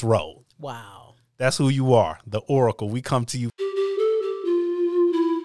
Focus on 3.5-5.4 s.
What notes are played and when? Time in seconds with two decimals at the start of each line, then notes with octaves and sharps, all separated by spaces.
3.59 G4
3.76 G4
3.98 A4
4.22 G4
4.45 F4
5.13 E4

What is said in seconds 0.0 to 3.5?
Road. Wow, that's who you are, the oracle. We come to you